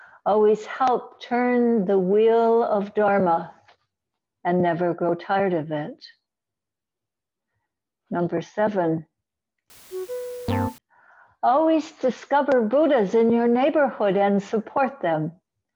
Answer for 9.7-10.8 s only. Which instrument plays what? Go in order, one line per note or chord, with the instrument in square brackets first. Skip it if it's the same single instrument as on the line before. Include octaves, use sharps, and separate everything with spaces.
[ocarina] F#4
B4
[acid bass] G2 [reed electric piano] A#3 C4 A5